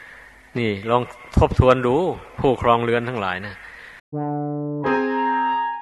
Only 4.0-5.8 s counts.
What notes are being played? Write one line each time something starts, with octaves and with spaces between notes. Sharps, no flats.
D3
C4 G#4 C5 G#5 A#5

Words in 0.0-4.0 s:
นี่ลองทบทวนดูผู้ครองเรือนทั้งหลายนะ